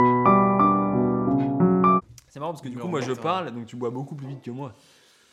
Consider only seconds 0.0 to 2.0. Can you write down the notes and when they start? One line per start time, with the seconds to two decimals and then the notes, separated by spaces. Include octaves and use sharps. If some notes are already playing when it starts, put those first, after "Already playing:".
Already playing: B2 B5
0.26 G3 D6
0.59 D4 D6
0.93 B2
1.27 C#3
1.60 F#3
1.84 D6